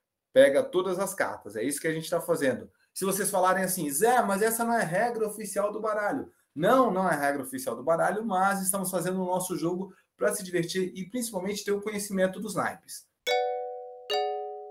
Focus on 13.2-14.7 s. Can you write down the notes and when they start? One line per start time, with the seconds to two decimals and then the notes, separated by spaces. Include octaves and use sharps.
13.27 B4 D5 F#5 C#7
14.10 G#4 D5 F#5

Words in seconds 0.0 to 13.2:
pega todas as cartas. É isso que a gente está fazendo. Se vocês falarem assim, Zé, mas essa não é regra oficial do baralho. Não, não é regra oficial do baralho, mas estamos fazendo o nosso jogo para se divertir e principalmente ter o conhecimento dos naipes.